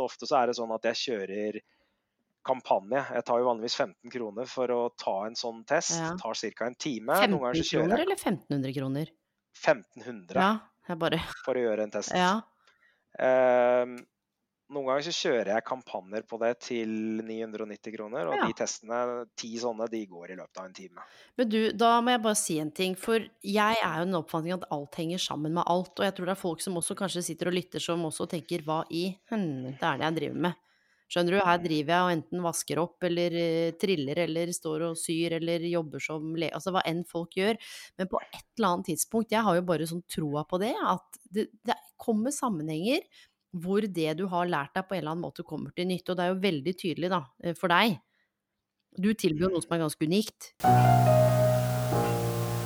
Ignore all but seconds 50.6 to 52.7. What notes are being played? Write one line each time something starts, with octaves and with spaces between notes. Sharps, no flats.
B1 B2 F#5
F5
D#5
D#5
A#1 A#2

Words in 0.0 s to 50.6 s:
Og ofte så er det sånn at jeg kjører kampanje. Jeg tar jo vanligvis 15 kroner for å ta en sånn test. Ja. Det tar ca. en time. 15 Noen ganger så kjører kroner jeg eller 1500 kroner? 1500 Ja, bare for å gjøre en test. Ja. Ehm, noen ganger så kjører jeg kampanjer på det til 990 kroner, og Ja. de testene, ti sånne, de går i løpet av en time. Men du, da må jeg bare si en ting. For jeg er jo den oppfatning at alt henger sammen med alt. Og jeg tror det er folk som også kanskje sitter og lytter, som også tenker hva i helvete er det jeg driver med? Skjønner du, her driver jeg og enten vasker opp eller eh, triller eller står og syr eller jobber som le... Altså hva enn folk gjør. Men på et eller annet tidspunkt, jeg har jo bare sånn troa på det, at det, det kommer sammenhenger hvor det du har lært deg på en eller annen måte kommer til nytte. Og det er jo veldig tydelig da, eh, for deg. Du tilbyr noe som er ganske unikt.